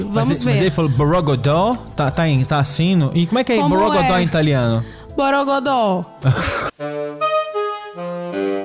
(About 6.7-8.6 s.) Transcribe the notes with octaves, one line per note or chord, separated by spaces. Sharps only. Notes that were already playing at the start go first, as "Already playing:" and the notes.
D3
D#5
G#4
F3
G2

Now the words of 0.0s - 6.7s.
Vamos mas, ver. Mas ele falou Borogodó, tá, tá, tá assim. no- E como é que é Como Borogodó é? em italiano? Borogodó.